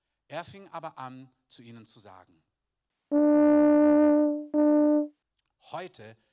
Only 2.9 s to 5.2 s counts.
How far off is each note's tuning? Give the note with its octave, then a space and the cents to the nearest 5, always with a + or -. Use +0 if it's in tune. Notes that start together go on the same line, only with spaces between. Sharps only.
D4 +25
D4 +30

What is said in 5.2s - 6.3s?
heute